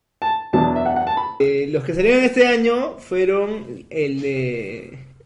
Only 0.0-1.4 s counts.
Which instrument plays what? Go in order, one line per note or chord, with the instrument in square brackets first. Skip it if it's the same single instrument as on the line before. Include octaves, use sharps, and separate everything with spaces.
[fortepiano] A5
E2 B2 F#3 D4 A5
E5
F#5
F#5
A5
B5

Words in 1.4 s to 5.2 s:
Eh, los que salieron este año fueron el de